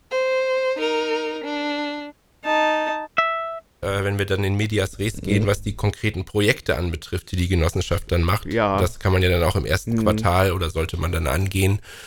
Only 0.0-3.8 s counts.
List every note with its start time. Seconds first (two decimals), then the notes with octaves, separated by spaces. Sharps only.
0.11 C5
0.77 D#4 A#4
1.43 D4
2.45 D#4 A5
3.18 E5